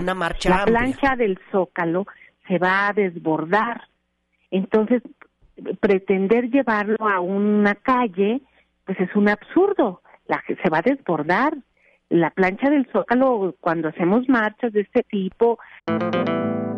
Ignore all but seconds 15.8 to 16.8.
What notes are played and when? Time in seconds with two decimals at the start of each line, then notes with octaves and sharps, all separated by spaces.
15.87 A2 E3
16.01 F3
16.13 F3 G3 B3
16.27 E3
16.40 A2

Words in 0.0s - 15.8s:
Una marcha. La plancha del Zócalo se va a desbordar. Entonces, pretender llevarlo a una calle, pues es un absurdo. La, se va a desbordar. La plancha del Zócalo, cuando hacemos marchas de este tipo,